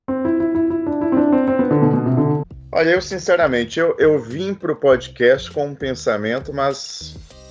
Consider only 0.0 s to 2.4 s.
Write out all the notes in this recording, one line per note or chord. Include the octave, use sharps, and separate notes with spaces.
C4
E4
E4
E4
E4
D4
E4
C4
D4
C4
C4
B3
D3
B2
B2
C3
D3